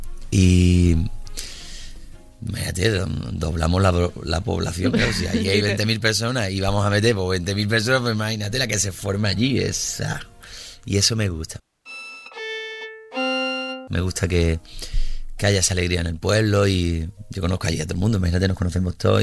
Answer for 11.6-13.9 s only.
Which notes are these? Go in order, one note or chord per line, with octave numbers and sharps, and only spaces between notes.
E6
A4
C4 F6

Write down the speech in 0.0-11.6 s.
Y imagínate, do- doblamos la, la población. pero si allí hay 20.000 personas y vamos a meter por 20.000 personas, pues imagínate la que se forma allí. Es, ah, y eso me gusta.